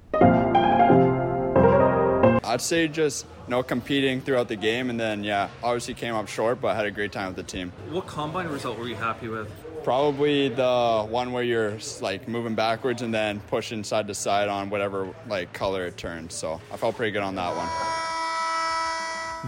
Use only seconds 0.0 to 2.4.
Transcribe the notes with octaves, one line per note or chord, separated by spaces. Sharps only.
D#5
C2 A#2 F3 C4 F5
G5
G#5
G5
F5
C3 F3 C4
F2 C3 G3 C4 C5
A#4
C#5
D#5
A#2 C5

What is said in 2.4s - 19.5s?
I'd say just you know competing throughout the game, and then yeah, obviously came up short, but had a great time with the team. What combine result were you happy with? Probably the one where you're like moving backwards and then pushing side to side on whatever like color it turns. So I felt pretty good on that one.